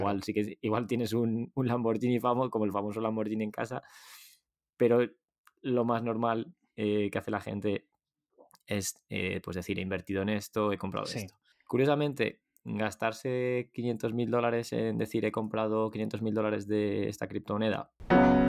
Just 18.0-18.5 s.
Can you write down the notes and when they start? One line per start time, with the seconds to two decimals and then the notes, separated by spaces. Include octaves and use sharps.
18.10 C#2 C#3 F#3 B3